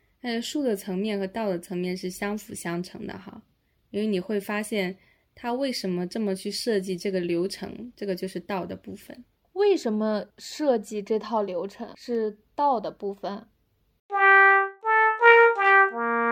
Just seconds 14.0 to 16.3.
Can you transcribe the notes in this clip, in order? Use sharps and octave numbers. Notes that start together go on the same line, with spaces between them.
G4
A4
A#4
G4
A#3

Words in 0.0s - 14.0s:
但是术的层面和道的层面是相辅相成的哈，因为你会发现。他为什么这么去设计这个流程？这个就是道的部分。为什么设计这套流程是道的部分？